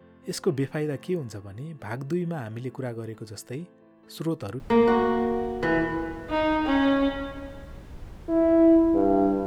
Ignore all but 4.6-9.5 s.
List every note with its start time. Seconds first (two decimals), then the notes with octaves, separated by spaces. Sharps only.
4.70 A#3
4.87 F#4
5.63 E3
6.30 D#4
6.66 C#4
8.28 E4
8.95 G2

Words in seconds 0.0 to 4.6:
यसको बेफाइदा के हुन्छ भने भाग दुईमा हामीले कुरा गरेको जस्तै स्रोतहरू